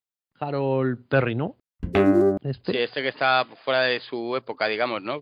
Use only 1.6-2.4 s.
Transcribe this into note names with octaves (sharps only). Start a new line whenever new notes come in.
F2
G2 G4
D4
F4
G4